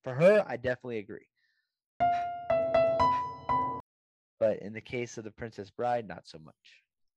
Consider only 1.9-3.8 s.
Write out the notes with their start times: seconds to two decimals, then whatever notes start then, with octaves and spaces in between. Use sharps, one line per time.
2.00 F5
2.50 E5
2.74 E5
3.00 B5
3.49 B5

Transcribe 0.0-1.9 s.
For her i definitely agree